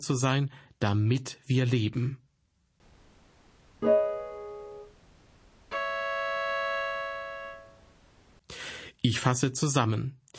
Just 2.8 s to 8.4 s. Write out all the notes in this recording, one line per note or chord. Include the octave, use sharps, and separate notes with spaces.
G#4 B4 C#5 D#5
C#5 E5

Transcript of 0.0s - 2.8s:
zu sein, damit wir leben.